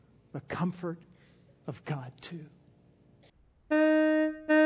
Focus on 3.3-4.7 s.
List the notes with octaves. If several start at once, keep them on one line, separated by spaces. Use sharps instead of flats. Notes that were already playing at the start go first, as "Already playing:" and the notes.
D#4
D#4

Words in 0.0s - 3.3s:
the comfort of God to.